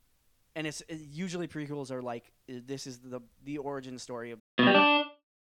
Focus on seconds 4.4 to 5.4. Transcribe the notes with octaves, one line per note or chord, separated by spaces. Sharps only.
B2
G3
D4